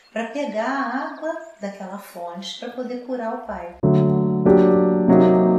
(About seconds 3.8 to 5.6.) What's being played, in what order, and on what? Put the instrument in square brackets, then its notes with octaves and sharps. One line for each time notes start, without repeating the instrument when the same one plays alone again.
[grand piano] D3 F#3 A3
F#3 A#3 D4 G4
C3 F#3 A#3 D#4 G4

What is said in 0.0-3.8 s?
para pegar a água daquela fonte para poder curar o pai.